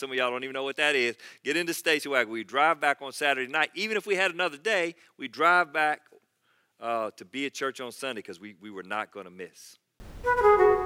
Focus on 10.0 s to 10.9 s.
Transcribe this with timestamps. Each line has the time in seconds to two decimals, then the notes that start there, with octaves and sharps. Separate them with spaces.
10.24 B4
10.37 B4
10.42 G#4
10.58 F#4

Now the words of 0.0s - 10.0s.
Some of y'all don't even know what that is. Get in the station wagon. We'd drive back on Saturday night. Even if we had another day, we'd drive back uh, to be at church on Sunday because we, we were not going to miss.